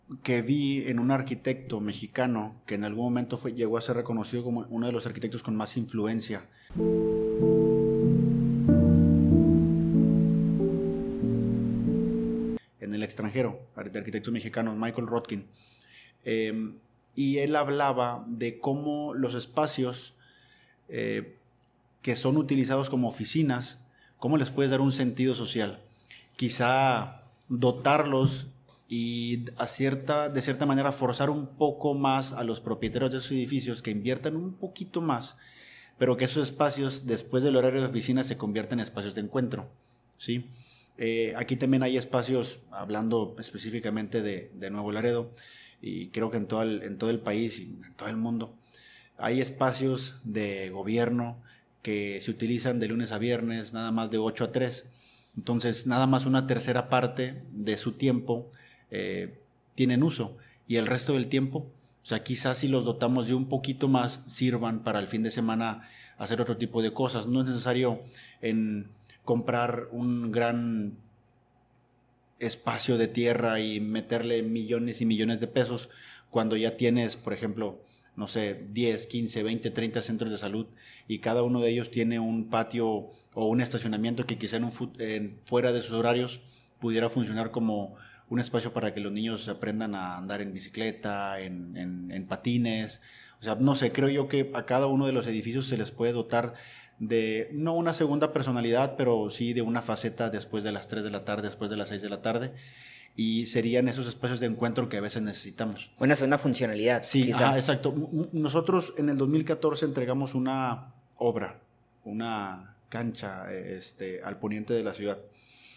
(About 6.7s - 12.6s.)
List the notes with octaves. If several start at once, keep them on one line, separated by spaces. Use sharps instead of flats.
F3 A3 E4 A4
C#3 F3 A#3 E4 A4
C#3 F3 A#3
F2 E3 A#3 D4
E2 E3 A3 E4
E3 A3 C#4
F3 A#3 C#4 G4
A#2 G3 A#3 C#4
F3 A#3 D4 A4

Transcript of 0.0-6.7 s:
que vi en un arquitecto mexicano que en algún momento llegó a ser reconocido como uno de los arquitectos con más influencia